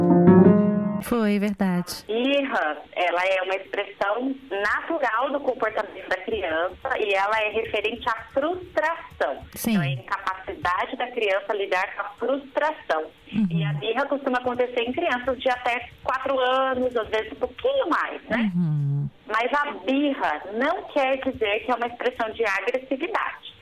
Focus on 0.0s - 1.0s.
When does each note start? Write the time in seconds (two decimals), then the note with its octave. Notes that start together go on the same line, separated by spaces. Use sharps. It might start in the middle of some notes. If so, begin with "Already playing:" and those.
Already playing: D3 E3 F3
0.10 F3
0.27 F#3
0.38 G3
0.44 G#3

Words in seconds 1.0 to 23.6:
Foi, verdade. Birra, ela é uma expressão natural do comportamento da criança e ela é referente à frustração. Sim. Então, é a incapacidade da criança lidar com a frustração. Uhum. E a birra costuma acontecer em crianças de até 4 anos, às vezes um pouquinho mais, né? Uhum. Mas a birra não quer dizer que é uma expressão de agressividade.